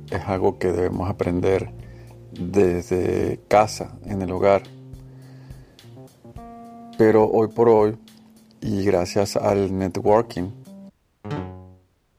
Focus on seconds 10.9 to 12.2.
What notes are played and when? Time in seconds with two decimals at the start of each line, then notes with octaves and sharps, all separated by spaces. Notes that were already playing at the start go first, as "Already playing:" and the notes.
11.25 G#2
11.31 D3
11.37 F#2